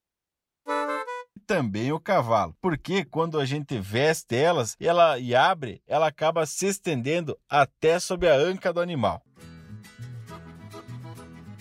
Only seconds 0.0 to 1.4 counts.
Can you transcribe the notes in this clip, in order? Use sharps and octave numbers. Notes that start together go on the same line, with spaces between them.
D4 A4 B4
A4 C5
B4